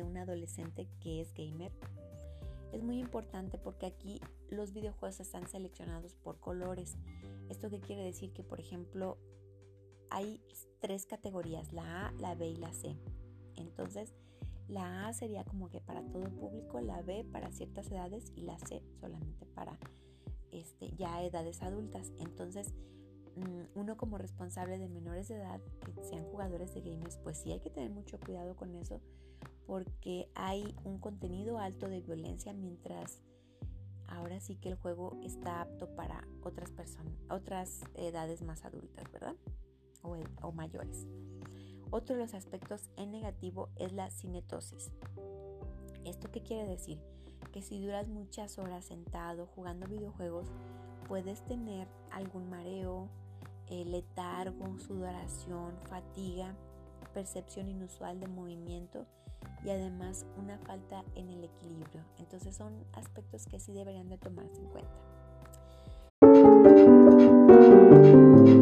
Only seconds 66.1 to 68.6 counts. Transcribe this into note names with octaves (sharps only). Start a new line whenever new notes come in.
C#4 A4
A3 G#4
D4 G4
B3
D4
B3
A#3 F#4
G3 G4
D3 G4
C4
A2